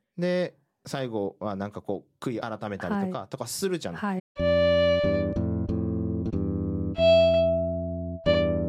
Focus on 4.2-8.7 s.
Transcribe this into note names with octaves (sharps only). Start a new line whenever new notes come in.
F2 D5
E2 G2
F2 A2
F2 A2
A2
E2 G2
F2 E5
E2 G2 D5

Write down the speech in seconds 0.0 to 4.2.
で、最後はなんかこう、悔い改めたりとか、はとかするじゃない。はい。